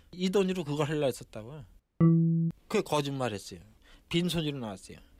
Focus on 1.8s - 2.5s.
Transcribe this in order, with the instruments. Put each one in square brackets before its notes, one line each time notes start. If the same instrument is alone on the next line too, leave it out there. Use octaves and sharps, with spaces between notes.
[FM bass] E3